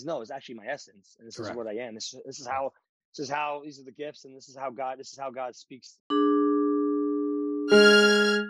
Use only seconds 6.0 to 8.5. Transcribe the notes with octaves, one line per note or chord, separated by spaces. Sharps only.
D4 G#4
G#3 F6 G#6